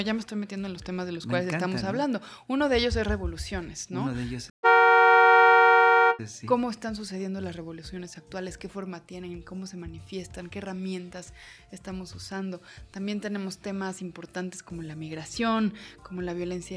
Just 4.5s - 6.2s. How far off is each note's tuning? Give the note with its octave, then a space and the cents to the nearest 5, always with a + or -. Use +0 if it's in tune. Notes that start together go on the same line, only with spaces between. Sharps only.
F#4 +30 A#4 +0